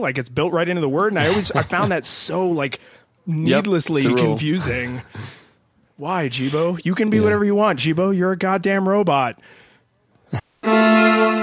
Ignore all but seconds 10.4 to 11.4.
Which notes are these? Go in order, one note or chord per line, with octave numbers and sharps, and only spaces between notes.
A3 F4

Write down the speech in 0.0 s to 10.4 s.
Like it's built right into the word? And i always i found that so like needlessly rule. confusing why jibo you can be whatever you want jibo you're a goddamn robot